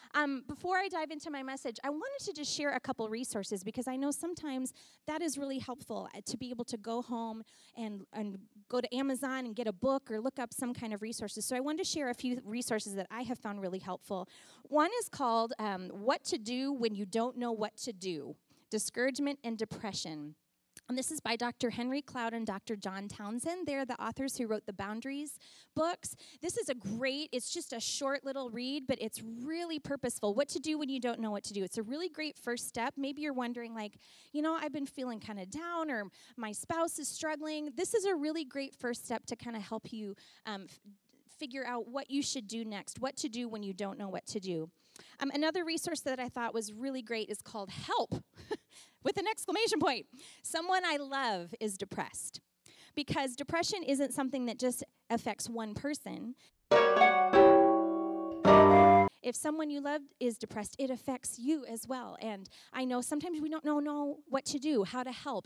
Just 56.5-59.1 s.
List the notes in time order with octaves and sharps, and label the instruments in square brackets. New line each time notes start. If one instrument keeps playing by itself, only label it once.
[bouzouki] G3 F#4 [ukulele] A#4 C#5
[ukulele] C#5 F#5
[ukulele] E4 G4 [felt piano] C#5
[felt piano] G2 [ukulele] D4 A#4 [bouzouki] E4 F#4 D5 [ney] D#5
[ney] F5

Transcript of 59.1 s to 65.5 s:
If someone you love is depressed, it affects you as well. And I know sometimes we don't know, know what to do, how to help.